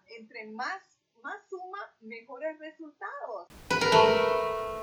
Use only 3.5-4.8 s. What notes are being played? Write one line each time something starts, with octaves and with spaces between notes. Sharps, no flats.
B4
A#4
A3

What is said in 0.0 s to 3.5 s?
entre más más suma mejores resultados.